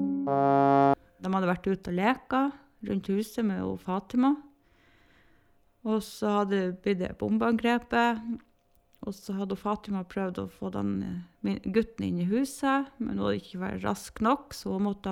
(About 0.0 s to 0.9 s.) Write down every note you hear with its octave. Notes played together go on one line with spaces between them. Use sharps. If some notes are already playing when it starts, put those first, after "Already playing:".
Already playing: G3 C#4
C#3